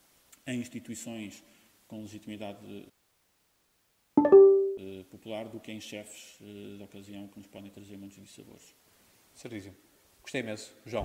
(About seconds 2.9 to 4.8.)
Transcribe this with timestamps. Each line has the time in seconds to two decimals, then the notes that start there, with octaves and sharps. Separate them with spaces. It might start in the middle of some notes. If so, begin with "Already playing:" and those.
4.17 D4
4.25 D5
4.32 G4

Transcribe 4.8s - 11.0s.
popular do que em chefes de ocasião que nos podem trazer muitos dissabores. Certíssimo. Gostei imenso, João.